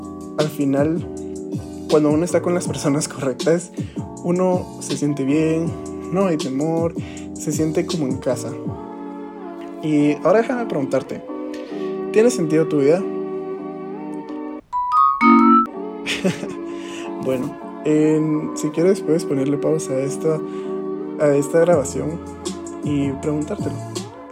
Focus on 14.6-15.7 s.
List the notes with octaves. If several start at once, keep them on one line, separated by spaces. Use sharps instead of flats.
B5
D#6
C#6
A#3 C#4 E4 D#6
E6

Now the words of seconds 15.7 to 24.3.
bueno, si quieres puedes ponerle pausa a esta, a esta grabación y preguntártelo.